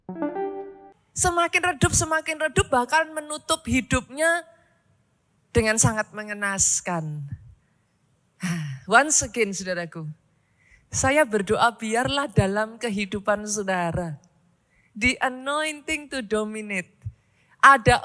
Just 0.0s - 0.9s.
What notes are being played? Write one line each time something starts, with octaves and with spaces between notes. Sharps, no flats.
F#3
E4
D4
F4
G4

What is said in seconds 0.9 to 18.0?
semakin redup, semakin redup bahkan menutup hidupnya dengan sangat mengenaskan. Once again saudaraku, saya berdoa biarlah dalam kehidupan saudara, the anointing to dominate. Ada